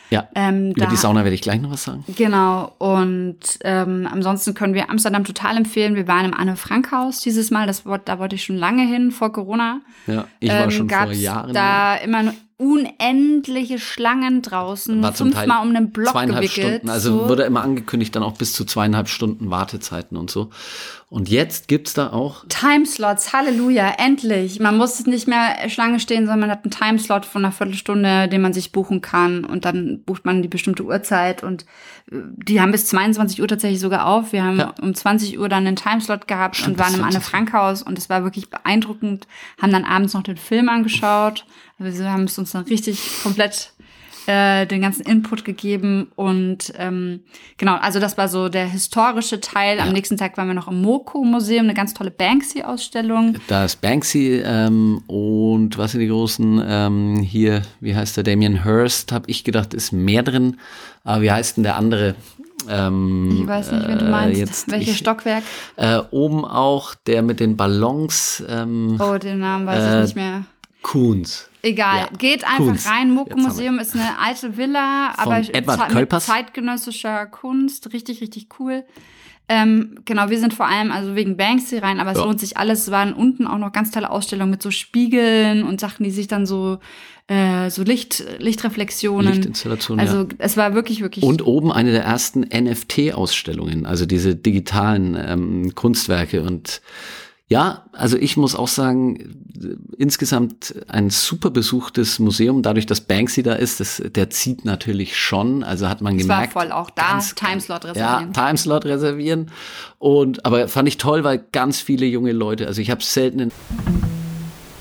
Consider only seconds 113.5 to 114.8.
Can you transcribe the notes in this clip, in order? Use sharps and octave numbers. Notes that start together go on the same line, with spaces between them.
A#3
D#3
F3
E4
E3